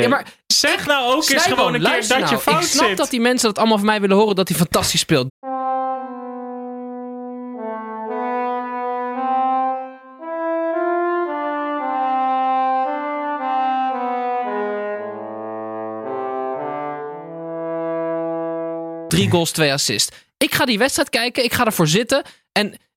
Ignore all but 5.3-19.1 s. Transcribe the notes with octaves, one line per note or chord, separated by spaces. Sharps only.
C4
B3
A3
B3
B3
C4
E4
F4
D4
C4
D4
C4
B3
G#3
A2
C3
D3
E3